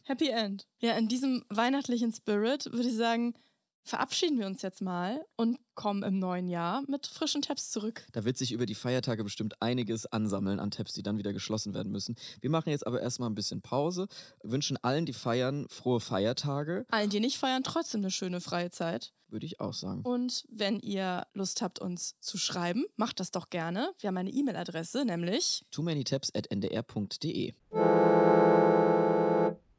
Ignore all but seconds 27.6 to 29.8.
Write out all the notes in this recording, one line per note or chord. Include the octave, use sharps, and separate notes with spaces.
E3 F3 G#3 A4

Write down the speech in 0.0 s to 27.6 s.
Happy End. Ja, in diesem weihnachtlichen Spirit würde ich sagen, verabschieden wir uns jetzt mal und kommen im neuen Jahr mit frischen Tabs zurück. Da wird sich über die Feiertage bestimmt einiges ansammeln an Tabs, die dann wieder geschlossen werden müssen. Wir machen jetzt aber erstmal ein bisschen Pause, wünschen allen, die feiern, frohe Feiertage. Allen, die nicht feiern, trotzdem eine schöne freie Zeit. Würde ich auch sagen. Und wenn ihr Lust habt, uns zu schreiben, macht das doch gerne. Wir haben eine E-Mail-Adresse, nämlich too many tabs at ndr.de.